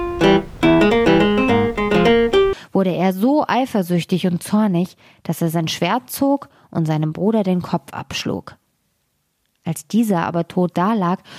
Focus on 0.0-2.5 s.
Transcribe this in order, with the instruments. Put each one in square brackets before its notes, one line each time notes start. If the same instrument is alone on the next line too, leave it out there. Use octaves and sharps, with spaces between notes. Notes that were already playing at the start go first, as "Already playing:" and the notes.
Already playing: [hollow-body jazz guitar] F4
E3 G3
E2 E4
G#3
A#3
E3 G3
G#3
C4
G#2 A#3
G#3
F3 G#3
A#3
G4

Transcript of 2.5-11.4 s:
wurde er so eifersüchtig und zornig, dass er sein Schwert zog und seinem Bruder den Kopf abschlug. Als dieser aber tot dalag